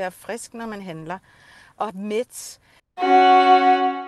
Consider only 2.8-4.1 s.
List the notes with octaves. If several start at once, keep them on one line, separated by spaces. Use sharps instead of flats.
C#4 F#4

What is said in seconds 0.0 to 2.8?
være frisk, når man handler, og mæt,